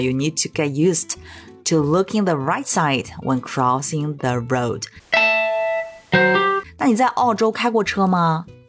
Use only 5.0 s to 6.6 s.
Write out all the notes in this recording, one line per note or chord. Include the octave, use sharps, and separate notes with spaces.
E5 A5
F#3 C5
G4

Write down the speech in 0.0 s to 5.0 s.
You need to get used to looking the right side when crossing the road。